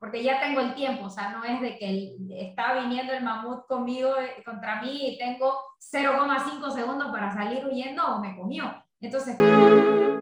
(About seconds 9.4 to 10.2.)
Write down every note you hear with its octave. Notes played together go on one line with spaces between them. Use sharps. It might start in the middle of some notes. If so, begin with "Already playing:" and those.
Already playing: E3 A3 C#4 G#4